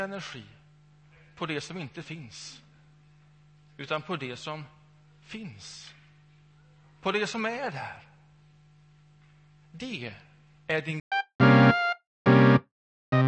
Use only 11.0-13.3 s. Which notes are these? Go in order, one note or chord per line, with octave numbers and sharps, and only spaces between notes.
G5
C3 G3 A#3 C#4 F5
C3 G3 A#3 C#4
C3 D#5